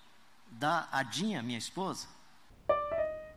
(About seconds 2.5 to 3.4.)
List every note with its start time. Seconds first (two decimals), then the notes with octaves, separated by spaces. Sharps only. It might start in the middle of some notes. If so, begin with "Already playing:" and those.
2.69 D5
2.92 E5
2.98 D#5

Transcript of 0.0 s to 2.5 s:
dá a Dinha, minha esposa,